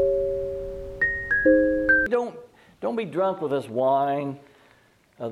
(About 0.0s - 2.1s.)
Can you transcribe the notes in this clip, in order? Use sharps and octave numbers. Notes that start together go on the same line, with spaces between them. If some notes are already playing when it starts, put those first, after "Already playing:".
Already playing: G4 C#5
A#6
G#6
D#4 G#4 C5
G6